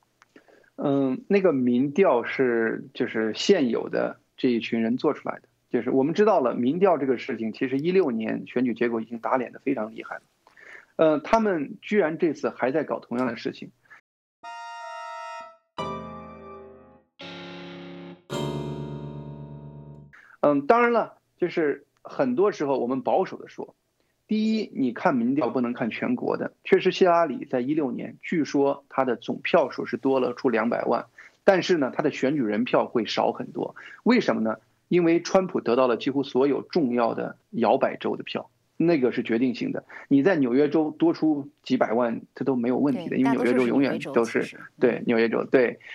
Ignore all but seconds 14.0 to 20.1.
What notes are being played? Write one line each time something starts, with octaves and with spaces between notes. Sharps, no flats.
F5 A#5 D#6
E5
E2 C3 A3 C5 D#5 B5 D6
F3 C#4
D2 C#3 F3 A#3 D5 C6